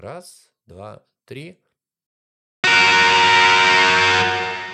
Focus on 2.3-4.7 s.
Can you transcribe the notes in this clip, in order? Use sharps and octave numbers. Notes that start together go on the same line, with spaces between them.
F#4 A#4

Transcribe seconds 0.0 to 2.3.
раз, два, три.